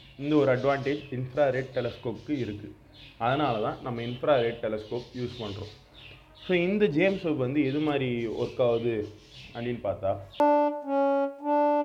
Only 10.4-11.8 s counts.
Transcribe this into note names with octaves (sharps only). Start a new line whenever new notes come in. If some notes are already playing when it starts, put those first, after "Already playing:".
Already playing: D4
C#4
D4